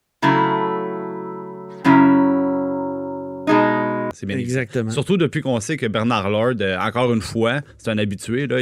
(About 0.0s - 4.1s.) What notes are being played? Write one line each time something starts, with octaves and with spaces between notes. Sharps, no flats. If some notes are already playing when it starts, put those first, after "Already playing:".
C#3 F#3 A3 E4
F#2 C#3 F#3 C#4 E4
B2 G#3 D#4